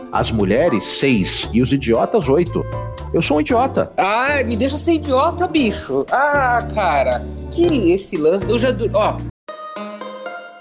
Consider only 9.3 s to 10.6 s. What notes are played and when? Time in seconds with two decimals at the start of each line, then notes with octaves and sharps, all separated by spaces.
9.48 D#5
9.76 G#3
10.01 C5
10.26 F5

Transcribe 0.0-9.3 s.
as mulheres seis e os idiotas oito. Eu sou um idiota. Ah, me deixa ser idiota, bicho. Ah, cara, que esse lance. Eu já, ó,